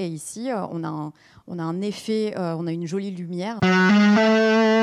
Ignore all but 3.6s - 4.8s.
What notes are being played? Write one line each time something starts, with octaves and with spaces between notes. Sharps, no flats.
F#3
G#3
A3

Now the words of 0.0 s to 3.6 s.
Et ici, on, a un, on a un effet, on a une jolie lumière.